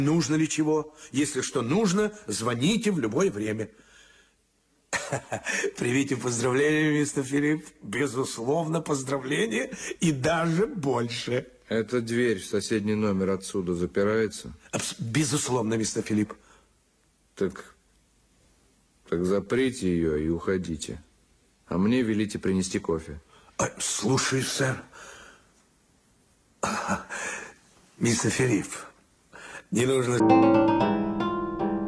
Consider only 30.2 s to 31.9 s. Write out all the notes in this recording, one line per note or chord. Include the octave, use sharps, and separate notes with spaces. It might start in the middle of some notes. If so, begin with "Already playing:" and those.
Already playing: A2 E3 G3 D#4
C4
C#4
D4
D#4
G#2 E3 G3 E4
F4
G#2 E3 G3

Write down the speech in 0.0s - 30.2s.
нужно ли чего. Если что нужно, звоните в любое время. Примите поздравления, мистер Филипп. Безусловно, поздравления и даже больше. Эта дверь в соседний номер отсюда запирается? Безусловно, мистер Филипп. Так, так заприте ее и уходите. А мне велите принести кофе. А, слушай, сэр. Мистер Филипп, не нужно